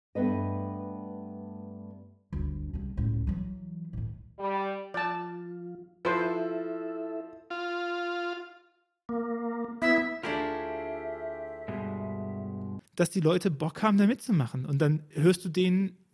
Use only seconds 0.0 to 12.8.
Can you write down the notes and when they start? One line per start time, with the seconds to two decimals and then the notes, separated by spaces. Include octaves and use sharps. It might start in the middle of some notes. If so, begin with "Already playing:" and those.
0.15 G2 A3 B3 B4 D#5
2.33 G1 D2
2.74 C2 C#3
2.97 C#2 A2
3.27 E3 F#3
3.93 A2 D#3
4.38 G3
4.94 F3 F4 D5 A5
6.05 F3 E4 A4 B4 C5 E5
7.50 F4
9.09 A#3
9.82 B3 E4 E5
10.23 D2 D4 E4 F4 G4 G#4 A#4 E5
11.68 G2 B2 G#3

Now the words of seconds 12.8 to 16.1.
dass die Leute Bock haben, da mitzumachen. Und dann hörst du denen